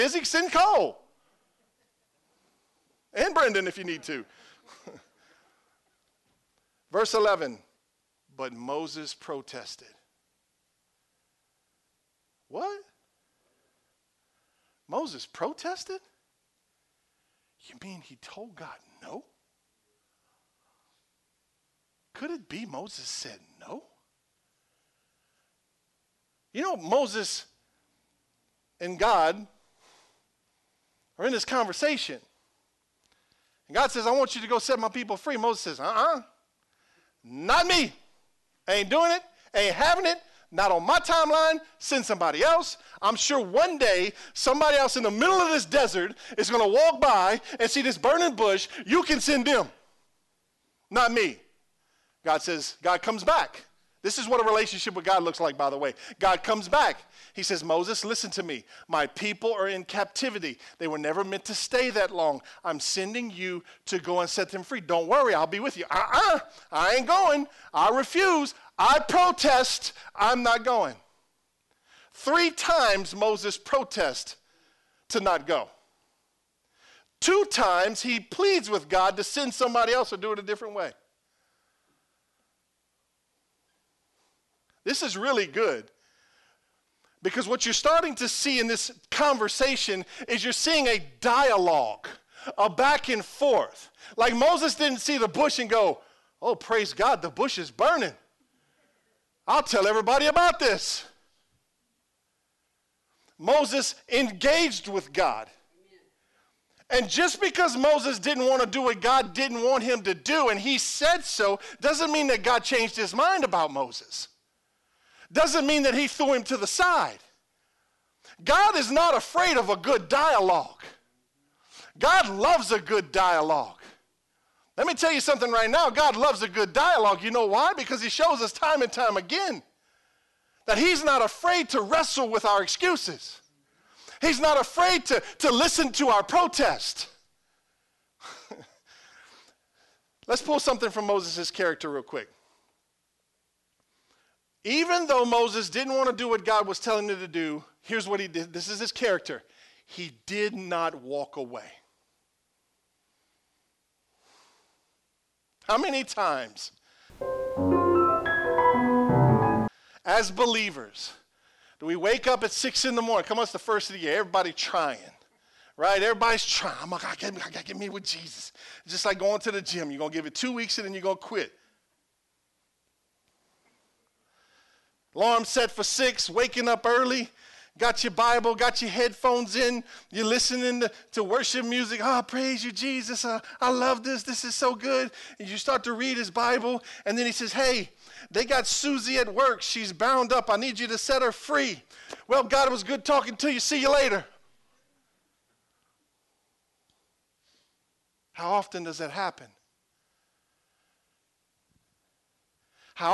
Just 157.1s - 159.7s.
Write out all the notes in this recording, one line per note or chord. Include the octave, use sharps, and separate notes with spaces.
C5
F#2
F4
E6
E5
G#6
B4
B5
B3
C2
A2
G#5